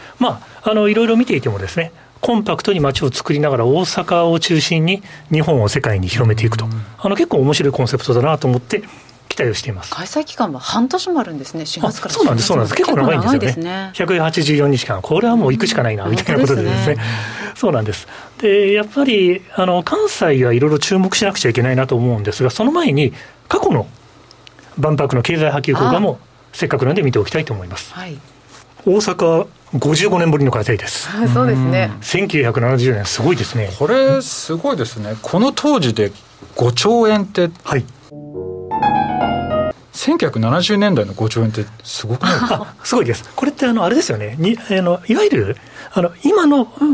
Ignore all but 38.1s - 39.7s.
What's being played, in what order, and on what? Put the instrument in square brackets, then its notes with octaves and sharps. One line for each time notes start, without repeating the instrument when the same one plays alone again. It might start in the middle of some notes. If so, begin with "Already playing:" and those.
Already playing: [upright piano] D3
F#2
A5
G1 G#5
G5
F#5
F1 F5
D#5